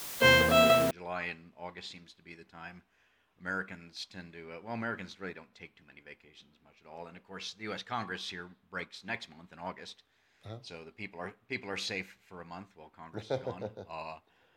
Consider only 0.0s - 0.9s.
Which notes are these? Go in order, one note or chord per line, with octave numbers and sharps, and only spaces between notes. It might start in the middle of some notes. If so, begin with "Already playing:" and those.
E2 C3 E3 A#3 C5
E5